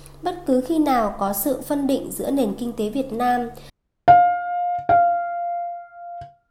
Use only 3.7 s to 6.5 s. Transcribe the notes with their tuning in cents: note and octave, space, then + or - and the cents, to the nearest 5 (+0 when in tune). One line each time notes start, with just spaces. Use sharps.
F5 +20
F5 -10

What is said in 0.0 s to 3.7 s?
Bất cứ khi nào có sự phân định giữa nền kinh tế Việt Nam